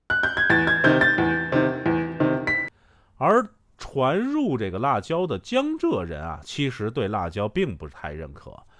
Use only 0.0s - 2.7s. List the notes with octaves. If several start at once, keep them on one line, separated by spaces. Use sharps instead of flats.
F#6
G6
G#6
E2 A6
G#6
C3 D#3 G6
A6
E2
C3 D#3
E2
C3 D#3
B6